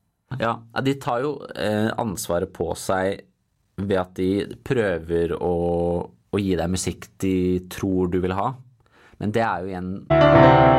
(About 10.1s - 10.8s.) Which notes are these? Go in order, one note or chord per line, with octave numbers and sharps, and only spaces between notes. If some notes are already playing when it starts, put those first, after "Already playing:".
Already playing: D2 E4
D4
C3 E3
C4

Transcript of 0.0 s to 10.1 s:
Ja, de tar jo eh, ansvaret på seg ved at de prøver å, å gi deg musikk de tror du vil ha. Men det er jo igjen